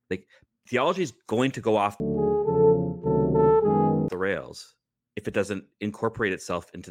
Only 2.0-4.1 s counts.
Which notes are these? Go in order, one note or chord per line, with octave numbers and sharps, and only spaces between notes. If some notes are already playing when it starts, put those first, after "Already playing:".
Already playing: D#2 D3 F#3 A3
G#4
E2 C#3 F3 A4
C#2 C3 D#3 F#3 A3 A4
A4
F#2 D#3 G#3 B3 G#4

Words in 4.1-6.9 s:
the rails if it doesn't incorporate itself into